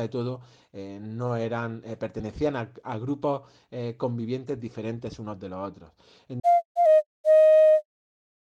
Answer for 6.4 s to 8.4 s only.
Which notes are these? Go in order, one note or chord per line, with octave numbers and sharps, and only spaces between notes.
F5
F5
D#5
D#5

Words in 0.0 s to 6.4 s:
de todo eh, no eran, eh, pertenecían a, grupos eh, convivientes diferentes unos de los otros. En